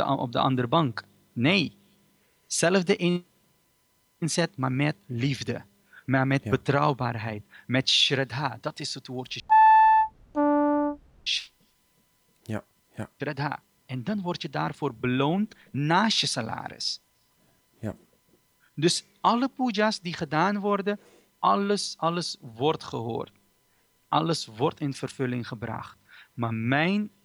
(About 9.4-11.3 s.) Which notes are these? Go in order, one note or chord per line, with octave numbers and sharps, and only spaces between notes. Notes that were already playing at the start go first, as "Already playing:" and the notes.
A5
D4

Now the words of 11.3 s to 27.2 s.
sh- Ja, ja. En dan word je daarvoor beloond naast je salaris. ja. Dus alle pujas die gedaan worden, alles, alles wordt gehoord. Alles wordt in vervulling gebracht. Maar mijn